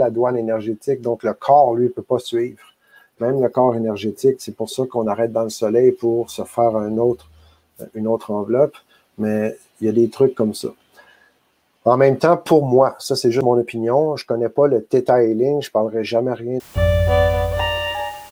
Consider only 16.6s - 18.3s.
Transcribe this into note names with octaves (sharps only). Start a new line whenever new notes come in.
G#1 F2 D5
B3 D5
D5 A#5
G#5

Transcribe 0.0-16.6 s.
la douane énergétique, donc le corps, lui, ne peut pas suivre. Même le corps énergétique, c'est pour ça qu'on arrête dans le soleil pour se faire un autre, une autre enveloppe. Mais il y a des trucs comme ça. En même temps, pour moi, ça c'est juste mon opinion, je ne connais pas le Theta Healing, je ne parlerai jamais rien